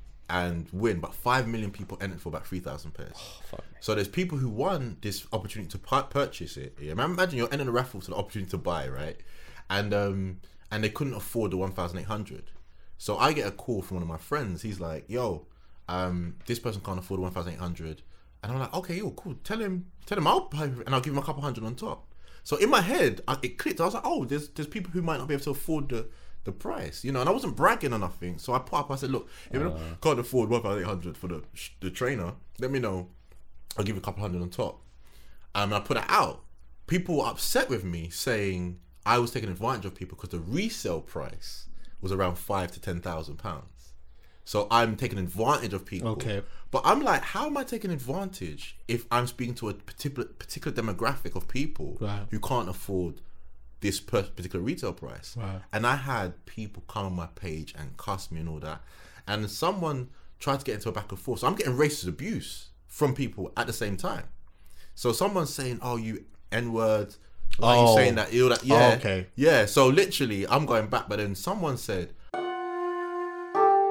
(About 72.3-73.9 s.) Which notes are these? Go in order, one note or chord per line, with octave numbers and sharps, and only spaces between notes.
F4 F#5
G4 A4